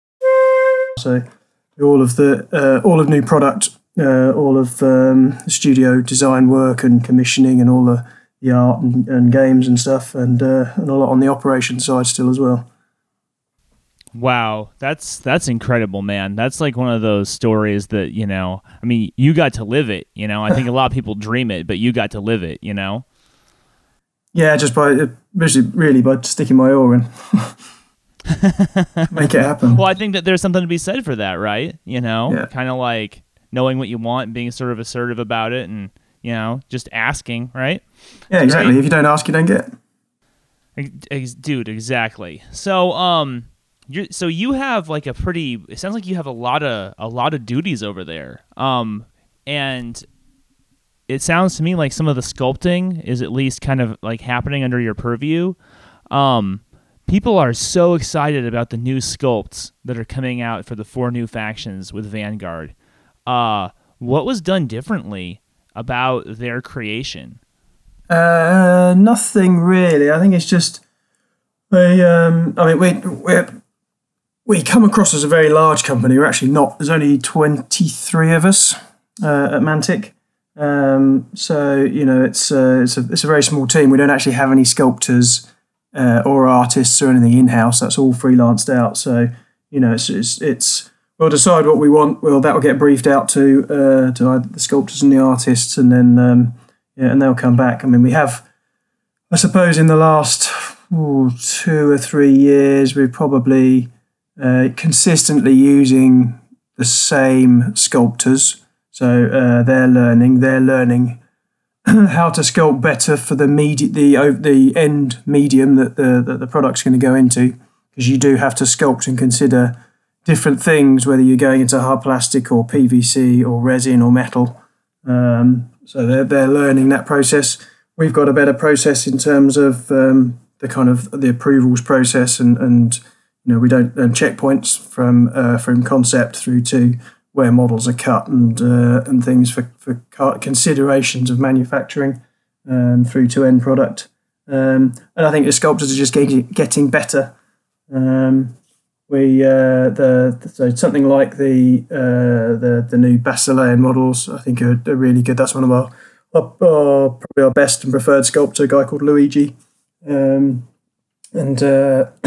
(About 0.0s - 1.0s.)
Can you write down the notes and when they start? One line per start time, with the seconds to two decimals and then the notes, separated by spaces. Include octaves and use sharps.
0.22 C5